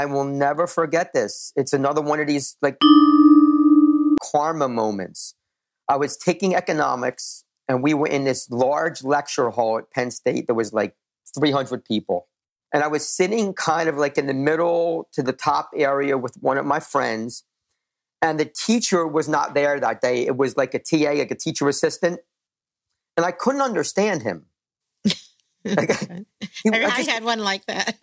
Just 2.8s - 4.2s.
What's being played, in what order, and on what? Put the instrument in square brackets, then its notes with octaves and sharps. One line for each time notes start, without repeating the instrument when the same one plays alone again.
[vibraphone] D4 D#4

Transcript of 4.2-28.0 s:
karma moments. I was taking economics and we were in this large lecture hall at Penn State. There was like 300 people. And I was sitting kind of like in the middle to the top area with one of my friends. And the teacher was not there that day. It was like a TA, like a teacher assistant. And I couldn't understand him. Like, he, I, I, just, had one like that.